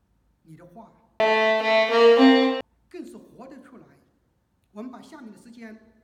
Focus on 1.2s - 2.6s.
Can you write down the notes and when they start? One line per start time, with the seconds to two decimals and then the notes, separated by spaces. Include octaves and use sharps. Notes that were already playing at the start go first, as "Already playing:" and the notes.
Already playing: A3
1.62 A3
1.90 A#3
2.18 C4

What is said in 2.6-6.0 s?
更是活得出来。我们把下面的时间。